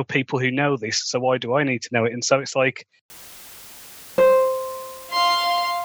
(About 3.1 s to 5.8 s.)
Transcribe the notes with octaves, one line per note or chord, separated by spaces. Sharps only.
C5
F5 C6